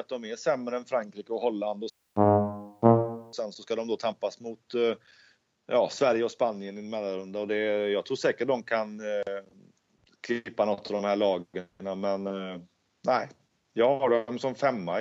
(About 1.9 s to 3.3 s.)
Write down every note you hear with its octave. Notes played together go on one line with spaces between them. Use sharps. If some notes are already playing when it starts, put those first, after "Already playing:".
G#2
A#2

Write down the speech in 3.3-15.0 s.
sen så ska de då tampas mot ja, Sverige och Spanien i en mellanrunda. Och det, jag tror säkert de kan eh, klippa något av de här lagen men eh, nej. Jag har dem som femma,